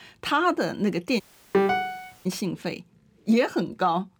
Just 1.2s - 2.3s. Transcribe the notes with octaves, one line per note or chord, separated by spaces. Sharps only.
G3
F#5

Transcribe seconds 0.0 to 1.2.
他的那个电。